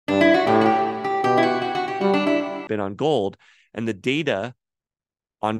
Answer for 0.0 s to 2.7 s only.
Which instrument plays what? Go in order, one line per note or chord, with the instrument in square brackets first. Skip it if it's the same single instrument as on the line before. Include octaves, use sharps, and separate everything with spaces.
[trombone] G2 [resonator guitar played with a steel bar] D4
[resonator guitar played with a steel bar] E4
F#4
[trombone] A2 [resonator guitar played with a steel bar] G4
[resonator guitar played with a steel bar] F#4
G4
G4
[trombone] B2 [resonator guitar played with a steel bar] G4
[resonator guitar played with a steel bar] E4
F#4
F#4
F#4
G4
[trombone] G3 [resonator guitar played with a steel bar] F#4
[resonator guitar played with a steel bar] D4
E4